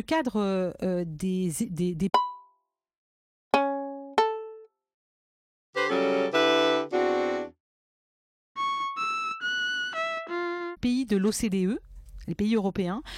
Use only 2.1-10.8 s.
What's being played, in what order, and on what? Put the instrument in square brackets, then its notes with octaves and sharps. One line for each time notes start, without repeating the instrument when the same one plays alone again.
[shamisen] B5
C#4
A4
[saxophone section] D3 G4 B4 C5
C#3 F#3 G3 C#4 A4
D3 E4 G4 B4
E2 C4 D4 F#4
[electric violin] C#6
E6
F#6
E5
F4